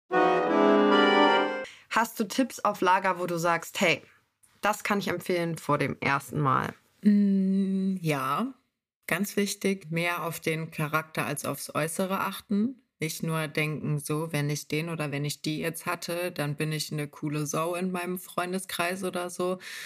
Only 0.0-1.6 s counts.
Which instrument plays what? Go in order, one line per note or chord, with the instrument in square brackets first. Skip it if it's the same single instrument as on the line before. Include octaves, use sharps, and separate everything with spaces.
[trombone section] E2 B4 [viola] F3 D#5 [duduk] D#4 [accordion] F#4
[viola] G#3 C4 [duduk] D4 [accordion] E4
[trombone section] A1 F#4 G4 [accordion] A#4 D5 B5
[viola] C5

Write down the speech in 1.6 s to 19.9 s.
Hast du Tipps auf Lager, wo du sagst, hey, das kann ich empfehlen vor dem ersten Mal? Mm, ja, ganz wichtig, mehr auf den Charakter als aufs Äußere achten. Nicht nur denken, so, wenn ich den oder wenn ich die jetzt hatte, dann bin ich eine coole Sau in meinem Freundeskreis oder so,